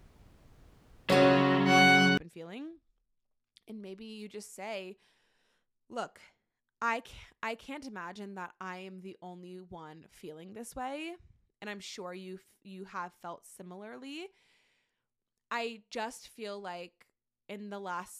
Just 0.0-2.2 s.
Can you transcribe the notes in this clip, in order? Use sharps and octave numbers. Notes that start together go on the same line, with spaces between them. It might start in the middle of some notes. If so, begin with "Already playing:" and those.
C#3 F#3 F4 F#4 C#5 D#5
F#5